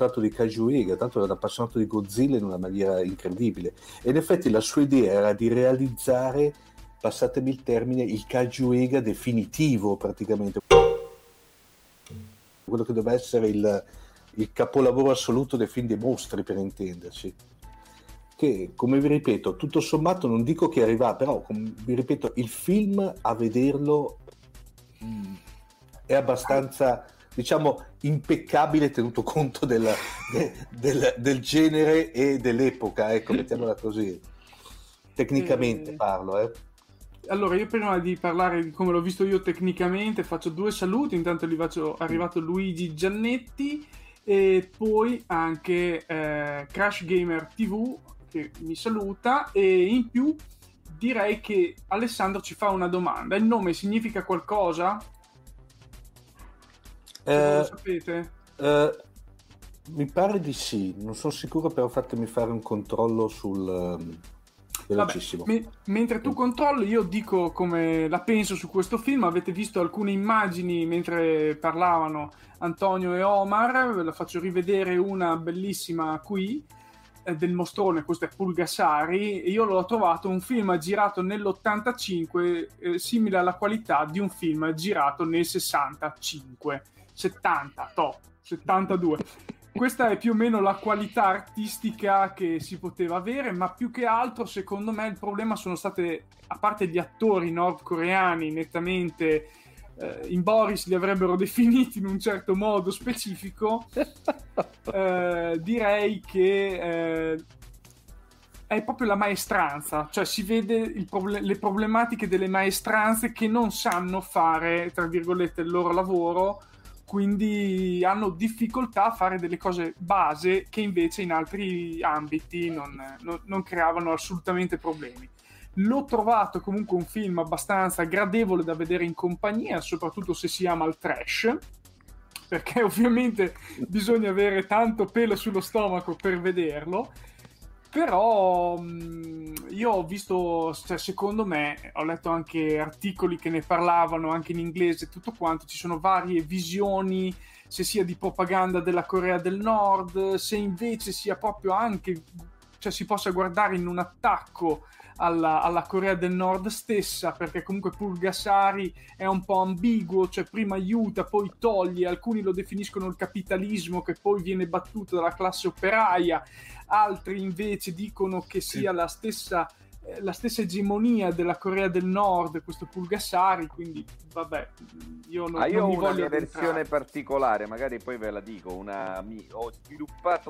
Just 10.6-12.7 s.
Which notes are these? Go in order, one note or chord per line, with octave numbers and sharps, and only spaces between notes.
G4 A#4 C5